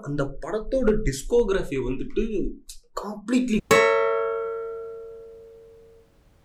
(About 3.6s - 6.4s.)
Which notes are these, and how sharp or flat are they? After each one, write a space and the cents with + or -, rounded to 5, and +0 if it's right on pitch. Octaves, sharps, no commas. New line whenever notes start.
A#4 -40 C#5 +0 E5 +0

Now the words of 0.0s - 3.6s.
அந்த படத்தோட டிஸ்கோகிராஃபி வந்துட்டு கம்ப்ளீட்லி